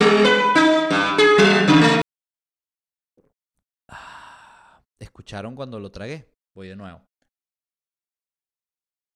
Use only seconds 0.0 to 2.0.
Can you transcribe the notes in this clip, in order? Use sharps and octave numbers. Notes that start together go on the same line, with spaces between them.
G3
B4
D#4
G2
G#4
F#3
C#3
A3